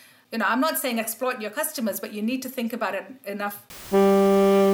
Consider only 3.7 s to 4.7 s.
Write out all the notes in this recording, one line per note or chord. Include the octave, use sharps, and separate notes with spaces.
G3